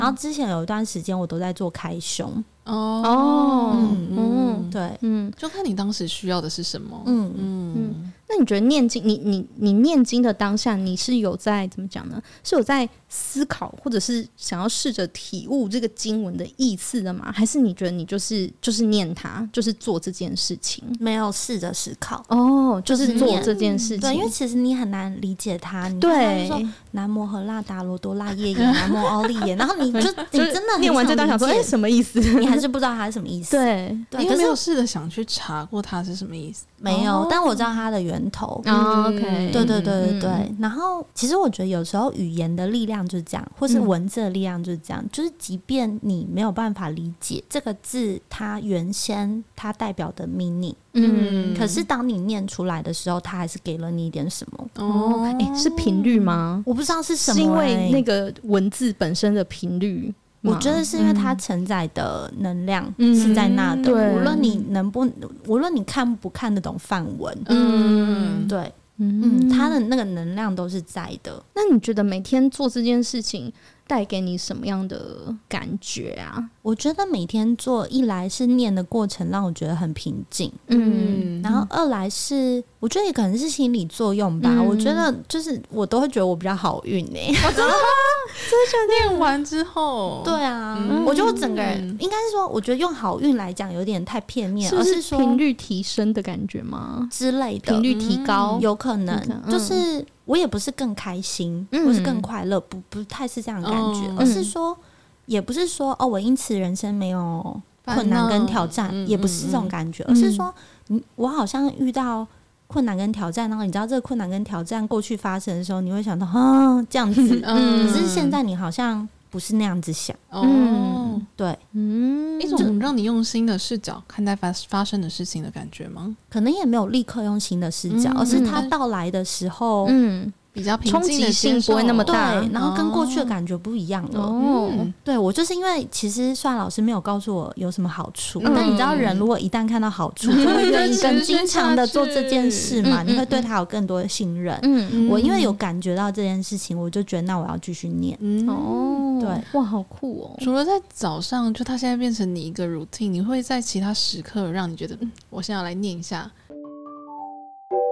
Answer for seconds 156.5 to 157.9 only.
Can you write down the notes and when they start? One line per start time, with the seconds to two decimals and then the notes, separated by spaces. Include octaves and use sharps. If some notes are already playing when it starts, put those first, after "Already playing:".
Already playing: D4 A4 D5
156.64 C#6
156.86 D6
156.96 C#6
157.07 A5
157.18 G5
157.71 F#4 B4 D5 G5